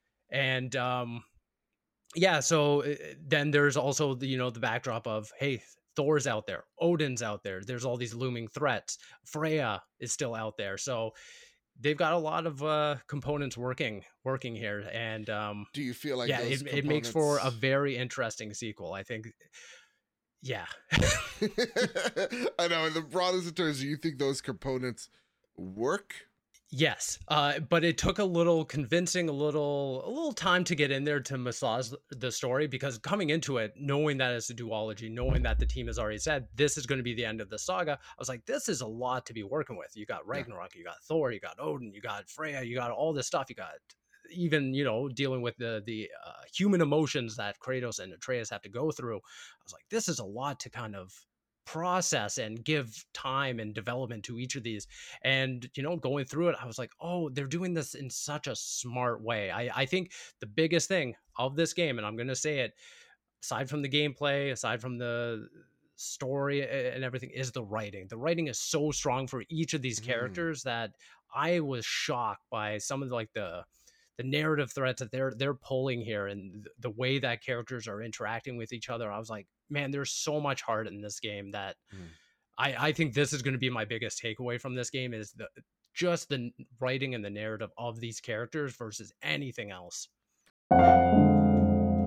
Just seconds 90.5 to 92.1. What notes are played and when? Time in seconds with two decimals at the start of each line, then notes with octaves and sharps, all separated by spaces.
90.71 F2 F#5
90.79 F5
90.88 F#5
91.12 D3 G#3
91.53 F2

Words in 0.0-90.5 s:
And um, yeah, so uh, then there's also the you know the backdrop of hey Thor's out there, Odin's out there. There's all these looming threats. Freya is still out there. So they've got a lot of uh, components working working here. And um, do you feel like yeah it, components... it makes for a very interesting sequel i think. Yeah. I know in the broadest terms do you think those components work Yes, uh, but it took a little convincing, a little, a little time to get in there to massage the story because coming into it, knowing that it's a duology, knowing that the team has already said this is going to be the end of the saga, I was like, this is a lot to be working with. You got Ragnarok, you got Thor, you got Odin, you got Freya, you got all this stuff. You got even you know dealing with the the uh, human emotions that Kratos and Atreus have to go through. I was like, this is a lot to kind of process and give time and development to each of these. And, you know, going through it, I was like, oh, they're doing this in such a smart way. I, I think the biggest thing of this game, and I'm going to say it, aside from the gameplay, aside from the story and everything, is the writing. The writing is so strong for each of these mm. characters that I was shocked by some of the, like the, the narrative threads that they're they're pulling here and the way that characters are interacting with each other. I was like, man, there's so much heart in this game that mm. I, I think this is going to be my biggest takeaway from this game is the just the writing and the narrative of these characters versus anything else.